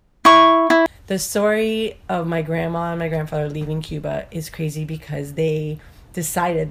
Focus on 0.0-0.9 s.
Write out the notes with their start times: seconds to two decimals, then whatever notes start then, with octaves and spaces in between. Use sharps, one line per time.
0.25 E4 C#6
0.70 E4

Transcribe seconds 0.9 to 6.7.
the story of my grandma and my grandfather leaving cuba is crazy because they decided